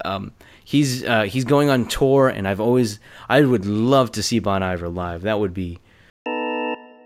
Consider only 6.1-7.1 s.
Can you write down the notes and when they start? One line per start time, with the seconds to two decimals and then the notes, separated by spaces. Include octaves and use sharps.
6.26 B3 D#4 A4 B4 A5 A#5